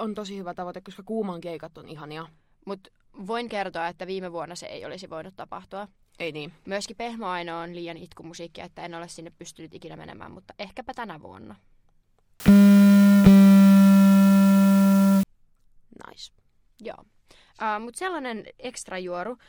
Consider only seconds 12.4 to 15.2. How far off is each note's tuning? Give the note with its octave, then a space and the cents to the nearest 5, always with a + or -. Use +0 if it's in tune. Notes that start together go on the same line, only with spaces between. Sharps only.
G3 +40
G3 +0